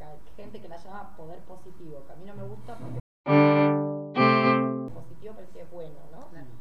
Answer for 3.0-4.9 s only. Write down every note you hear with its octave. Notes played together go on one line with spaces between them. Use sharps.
D3 G3 D4
C3 A3 C4 G4 C5